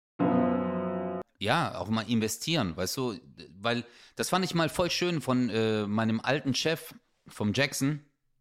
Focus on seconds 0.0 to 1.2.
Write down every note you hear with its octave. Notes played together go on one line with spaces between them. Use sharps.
F#2 F3 B3 F4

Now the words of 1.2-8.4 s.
ja, auch mal investieren, weißt du, weil das fand ich mal voll schön von äh, meinem alten Chef, vom Jackson,